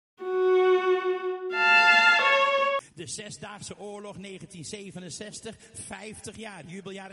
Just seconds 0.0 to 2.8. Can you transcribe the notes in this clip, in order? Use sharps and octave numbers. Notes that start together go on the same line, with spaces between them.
F#4
F5 A5
C#5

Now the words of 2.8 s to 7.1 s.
De Zesdaagse Oorlog 1967, 50 jaar. Jubeljaar